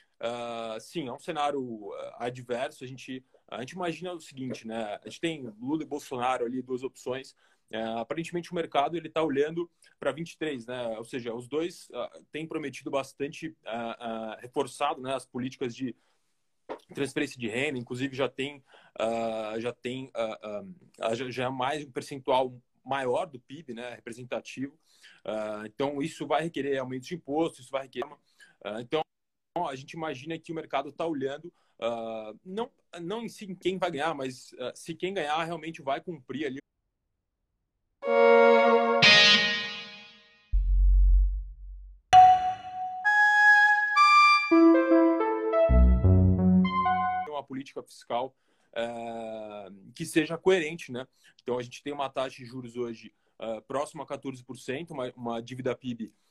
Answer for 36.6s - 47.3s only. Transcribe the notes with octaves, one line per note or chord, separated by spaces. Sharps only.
A#3 C#5
G#3 D#5
F#1
F#5
G#5
D6
E4
C5
E4
A4
E5
B1
F#2
F#3
C6
F#5